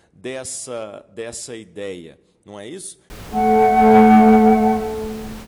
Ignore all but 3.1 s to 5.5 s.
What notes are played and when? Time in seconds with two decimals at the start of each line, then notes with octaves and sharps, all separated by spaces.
3.34 A3 F#5